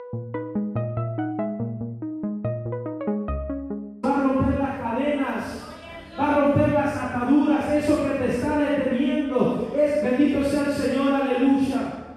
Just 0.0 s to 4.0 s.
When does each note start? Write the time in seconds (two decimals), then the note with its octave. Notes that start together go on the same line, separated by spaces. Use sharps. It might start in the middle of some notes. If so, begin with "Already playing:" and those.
Already playing: B4
0.13 A#2
0.34 D#4 B4
0.55 G#3
0.75 A#2 D#5
0.97 A#2 E5
1.18 D#4 F#5
1.39 G#3 E5
1.60 A#2
1.81 A#2
2.02 D#4
2.23 G#3
2.44 A#2 D#5
2.65 A#2
2.72 B4
2.86 D#4
3.01 C#5
3.07 G#3
3.28 C#2 D#5
3.50 C#4
3.70 G#3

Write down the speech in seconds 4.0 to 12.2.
va a romper las cadenas, va a romper las ataduras, eso que te está deteniendo. Es bendito sea el Señor, aleluya.